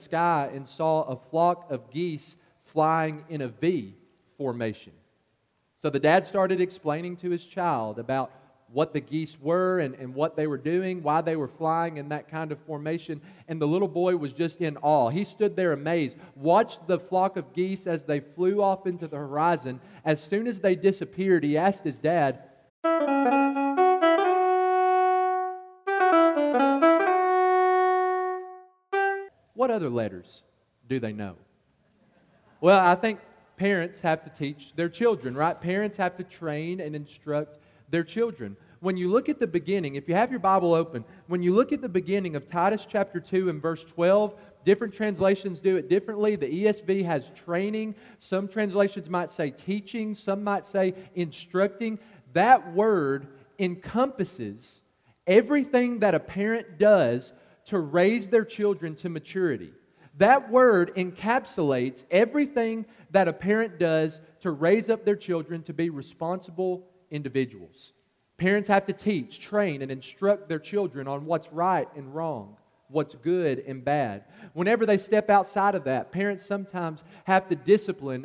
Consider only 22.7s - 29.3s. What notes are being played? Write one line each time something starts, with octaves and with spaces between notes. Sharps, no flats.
E4
D4
C#4
B3
C#4
C#4
F#4
E4
G4
F#4
G4
F#4
E4
D4
B3
C#4
E4
G4
F#4
G4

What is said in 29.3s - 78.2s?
What other letters do they know? Well, I think parents have to teach their children, right? Parents have to train and instruct their children. When you look at the beginning, if you have your Bible open, when you look at the beginning of Titus chapter 2 and verse 12, different translations do it differently. The ESV has training. Some translations might say teaching, some might say instructing. That word encompasses everything that a parent does to raise their children to maturity. That word encapsulates everything that a parent does to raise up their children to be responsible individuals. Parents have to teach, train, and instruct their children on what's right and wrong, what's good and bad. Whenever they step outside of that, parents sometimes have to discipline